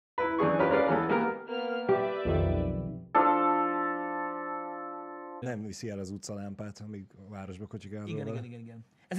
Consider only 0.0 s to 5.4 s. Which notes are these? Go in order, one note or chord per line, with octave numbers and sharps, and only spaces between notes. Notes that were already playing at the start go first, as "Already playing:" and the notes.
E4 B4
F#2 E3 D4 G#4 C#6
C#4 F4 G4 A#4 B4
G#3 C#4 A#4 B4 D5 F5
E3 G#3 B3 A4
G#3 A#3 B3 G4 A#4
A#3 B3 F6
G4 B4 D5 E5
B1 F2 D#3
F3 D4 A4